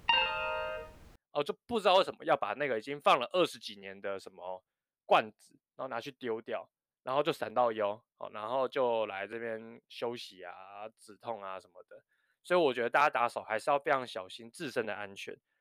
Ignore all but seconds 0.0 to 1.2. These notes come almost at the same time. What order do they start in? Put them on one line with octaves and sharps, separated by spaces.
A#5 C5 A5 A#4 D#5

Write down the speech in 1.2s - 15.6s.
哦，就不知道为什么要把那个已经放了二十几年的什么罐子，然后拿去丢掉，然后就闪到腰，哦，然后就来这边休息啊、止痛啊什么的，所以我觉得大家打扫还是要非常小心自身的安全。